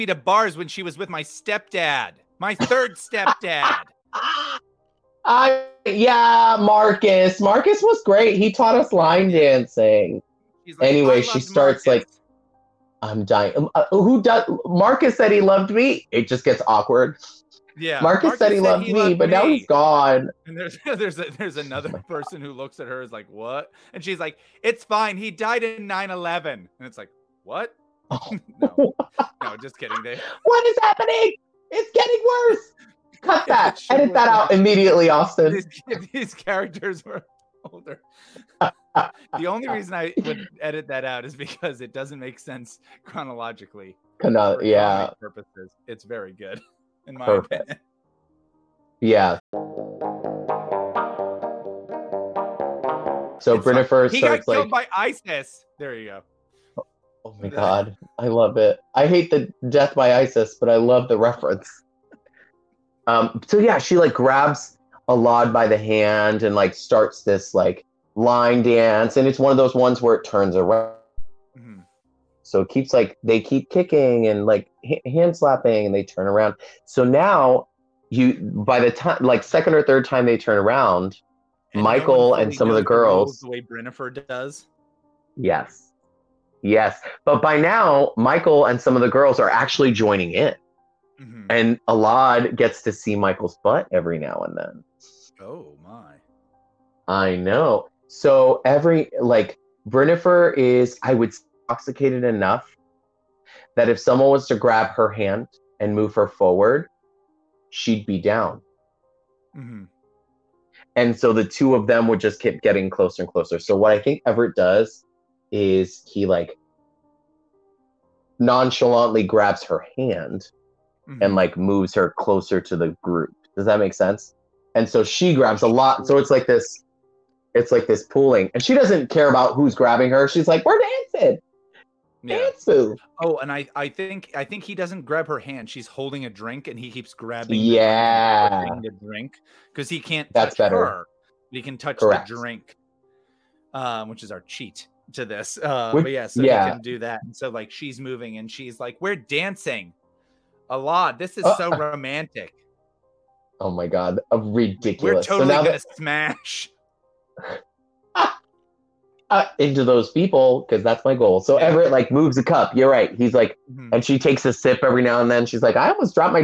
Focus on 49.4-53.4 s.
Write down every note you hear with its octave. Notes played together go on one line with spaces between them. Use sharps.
G#2 D#3
G#1
G#2 D#3
G#1
G#2 D#3
G2
G3 A#3 D#4
G2
G3 A#3 D#4
G2
G3 A#3 D#4
G2
G3 A#3 D#4
C#2
C3 D#3
C#2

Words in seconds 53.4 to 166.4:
So It's. Brennifer He got starts killed like, by ISIS. There you go. oh my god, I love it. I hate the death by ISIS, but I love the reference. Um. So yeah, she like grabs Alad by the hand and like starts this like line dance, and it's one of those ones where it turns around. Mhm. So it keeps like they keep kicking and like h- hand slapping and they turn around. So now you by the time like second or third time they turn around, And no Michael and some of the girls. the way Brennifer does. Yes. Yes. But by now, Michael and some of the girls are actually joining in. Mhm. And Alad gets to see Michael's butt every now and then. Oh my. I know. So every like Brennifer is, I would say, intoxicated enough that if someone was to grab her hand and move her forward, she'd be down. Mm-hmm. And so the two of them would just keep getting closer and closer. So what I think Everett does is he like nonchalantly grabs her hand Mhm. and like moves her closer to the group. Does that make sense? And so she grabs Alad. So it's like this, it's like this pooling, and she doesn't care about who's grabbing her. She's like, "We're dancing, Yeah. Oh, and I, I think I think he doesn't grab her hand. She's holding a drink, and he keeps grabbing. Yeah. drink and pushing the drink because he can't That's touch better. her. He can touch Correct. the drink, um, which is our cheat to this. Uh, Which- but yeah, so yeah. he can do that. And so like she's moving, and she's like, "We're dancing a lot. This is Uh, so romantic. Oh my god, a ridiculous. We're totally so now gonna that smash." uh, into those people, because that's my goal. So Yeah. Everett like moves a cup. You're right. He's like, Mhm. and she takes a sip every now and then. She's like, I almost dropped my